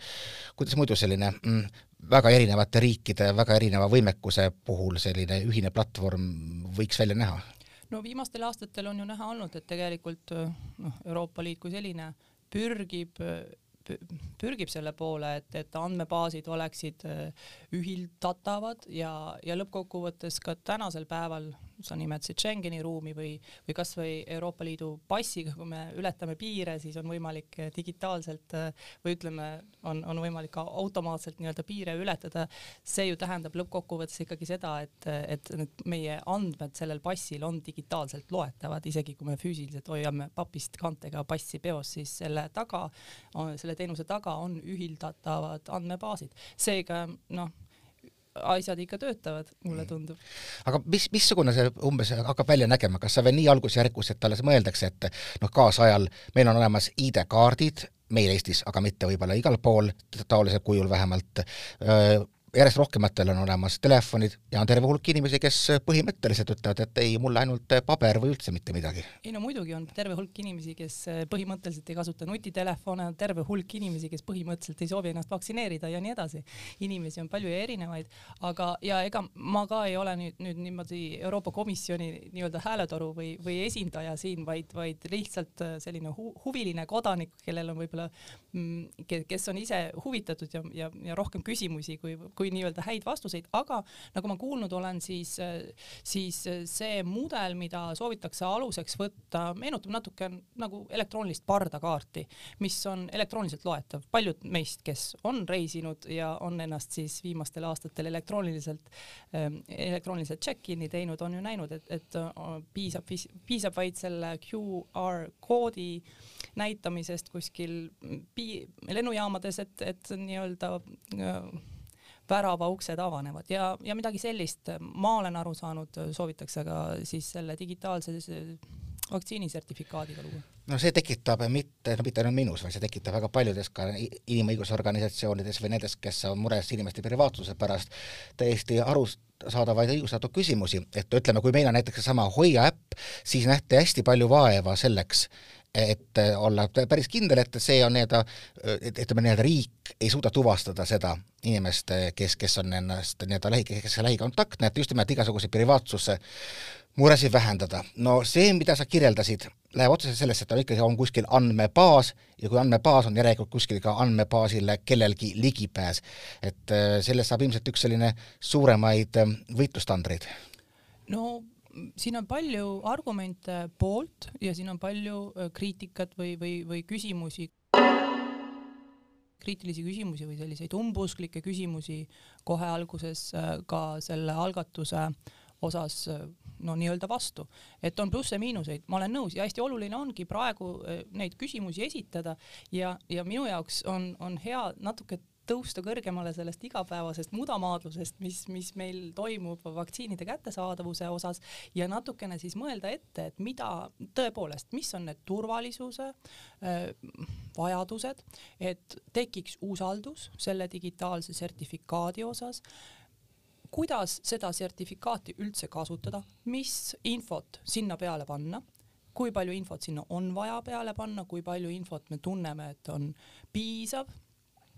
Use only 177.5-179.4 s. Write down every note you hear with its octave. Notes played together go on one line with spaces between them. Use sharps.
B3 C#4 B5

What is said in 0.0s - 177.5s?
kuidas muidu selline mm, väga erinevate riikide väga erineva võimekuse puhul selline ühine platvorm võiks välja näha? No viimastel aastatel on ju näha olnud, et tegelikult noh, Euroopa Liit kui selline pürgib pürgib selle poole, et, et andmebaasid oleksid ühildatavad ja, ja lõppkokkuvõttes ka tänasel päeval sa nimetasid Schengeni ruumi või, või kasvõi Euroopa Liidu passiga, kui me ületame piire, siis on võimalik digitaalselt või ütleme, on, on võimalik ka automaatselt nii-öelda piire ületada. see ju tähendab lõppkokkuvõttes ikkagi seda, et, et need meie andmed sellel passil on digitaalselt loetavad, isegi kui me füüsiliselt hoiame papist kantega passi peos, siis selle taga, selle teenuse taga on ühildatavad andmebaasid. seega noh asjad ikka töötavad, mulle mm. tundub. aga mis, missugune see umbes hakkab välja nägema, kas see veel nii algusjärgus, et alles mõeldakse, et noh, kaasajal meil on olemas ID-kaardid, meil Eestis, aga mitte võib-olla igal pool, taolisel kujul vähemalt, järjest rohkematel on olemas telefonid ja on terve hulk inimesi, kes põhimõtteliselt ütlevad, et ei, mulle ainult paber või üldse mitte midagi. ei no muidugi on terve hulk inimesi, kes põhimõtteliselt ei kasuta nutitelefone, on terve hulk inimesi, kes põhimõtteliselt ei soovi ennast vaktsineerida ja nii edasi. inimesi on palju ja erinevaid, aga, ja ega ma ka ei ole nüüd, nüüd niimoodi Euroopa Komisjoni nii-öelda hääletoru või, või esindaja siin, vaid, vaid lihtsalt selline hu huviline kodanik, kellel on võib-olla, mm, kes on ise huvitatud ja, ja, ja rohkem küsimusi kui kui nii-öelda häid vastuseid, aga nagu ma kuulnud olen, siis, siis see mudel, mida soovitakse aluseks võtta, meenutab natuke nagu elektroonilist pardakaarti, mis on elektrooniliselt loetav. paljud meist, kes on reisinud ja on ennast siis viimastel aastatel elektrooniliselt, elektrooniliselt check-in'i teinud, on ju näinud, et, et piisab, piisab vaid selle QR koodi näitamisest kuskil lennujaamades, et, et nii-öelda väravauksed avanevad ja, ja midagi sellist ma olen aru saanud, soovitakse ka siis selle digitaalse vaktsiinisertifikaadiga luua? no see tekitab mitte, no mitte ainult minus, vaid see tekitab väga paljudes ka inimõigusorganisatsioonides või nendes, kes on mures inimeste privaatsuse pärast, täiesti arusaadavaid õigustatud küsimusi, et ütleme, kui meil on näiteks seesama Hoia äpp, siis nähti hästi palju vaeva selleks, et olla päris kindel, et see on nii-öelda, ütleme nii-öelda riik ei suuda tuvastada seda inimest, kes, kes on ennast nii-öelda lähi, kes on lähikontaktne, et just nimelt igasuguseid privaatsuse muresid vähendada. no see, mida sa kirjeldasid, läheb otseselt sellesse, et on ikkagi, on kuskil andmebaas ja kui andmebaas on järelikult kuskil ka andmebaasile kellelgi ligipääs. et äh, sellest saab ilmselt üks selline suuremaid äh, võitlustandreid. no siin on palju argumente poolt ja siin on palju äh, kriitikat või, või, või küsimusi,